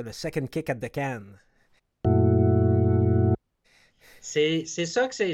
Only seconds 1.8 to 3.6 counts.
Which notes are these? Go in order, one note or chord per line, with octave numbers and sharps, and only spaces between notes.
F#2 A#2 A3 E4 F#4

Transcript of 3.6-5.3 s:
C'est ça que c'est.